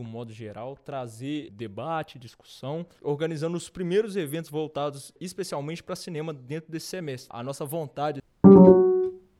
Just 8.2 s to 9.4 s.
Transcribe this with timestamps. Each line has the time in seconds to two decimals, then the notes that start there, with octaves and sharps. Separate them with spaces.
8.44 G3
8.55 F#3
8.67 F#4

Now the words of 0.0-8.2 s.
modo geral, trazer debate, discussão, organizando os primeiros eventos voltados especialmente para cinema dentro desse semestre. A nossa vontade,